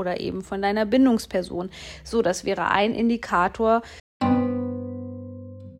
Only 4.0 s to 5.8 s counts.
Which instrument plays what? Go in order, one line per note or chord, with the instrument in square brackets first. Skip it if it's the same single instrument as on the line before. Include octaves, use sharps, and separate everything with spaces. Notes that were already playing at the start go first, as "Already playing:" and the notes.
[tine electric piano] G2 C5 [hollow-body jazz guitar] B3 [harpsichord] C4